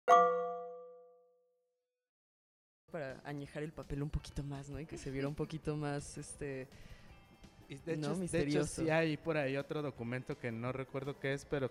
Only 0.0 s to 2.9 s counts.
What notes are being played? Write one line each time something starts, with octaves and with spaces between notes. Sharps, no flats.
B4 F5 C#6 D6